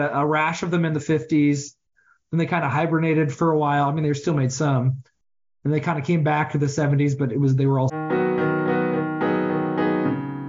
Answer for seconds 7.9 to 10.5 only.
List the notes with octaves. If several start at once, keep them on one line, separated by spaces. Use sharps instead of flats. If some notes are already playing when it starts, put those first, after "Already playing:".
Already playing: D#3
F#3 B3 F#4
D#3
F#3 B3 F#4
D#3
F#3 B3 D#4 G#4
D#3
F#3 B3 D#4 G#4
C#3